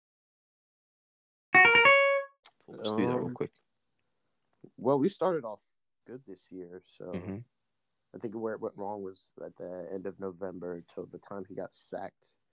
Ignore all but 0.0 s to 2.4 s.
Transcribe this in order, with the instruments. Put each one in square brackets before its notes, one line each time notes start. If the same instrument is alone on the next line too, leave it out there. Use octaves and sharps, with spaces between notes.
[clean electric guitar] F#4
A#4
A#4
C#5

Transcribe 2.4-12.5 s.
Us through that real Um, quick. Well, we started off good this year, so Mhm. I think where it went wrong was at the end of November till the time he got sacked.